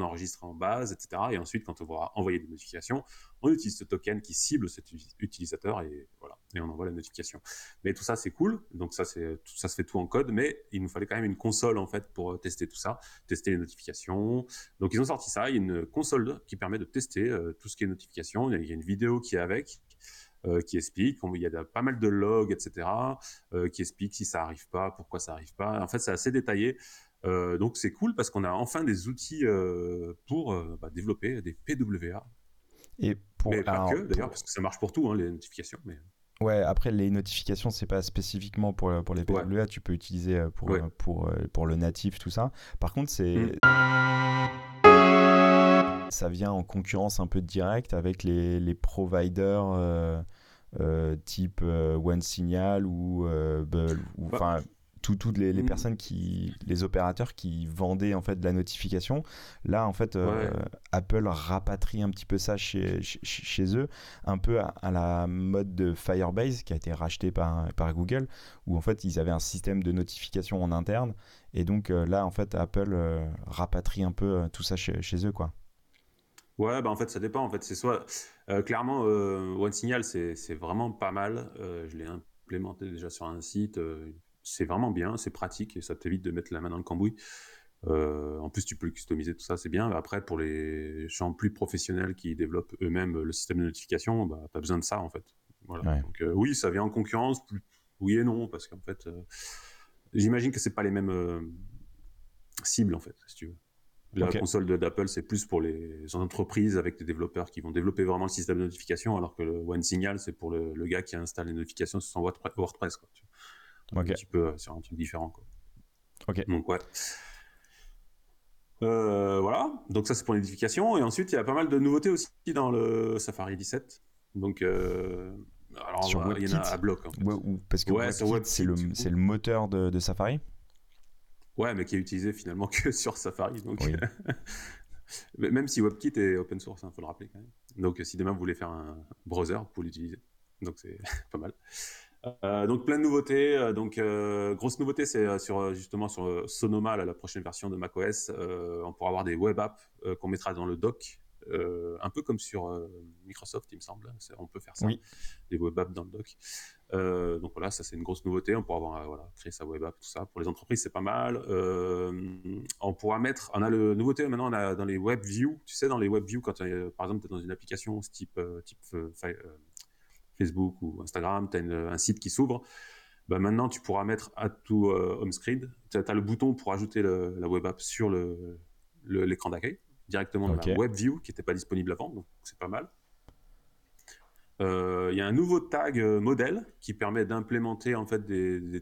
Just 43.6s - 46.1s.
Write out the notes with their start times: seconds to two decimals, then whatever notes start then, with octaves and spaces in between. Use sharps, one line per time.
43.63 C3 B5 F6
44.84 F#3 C#4 G#4 E5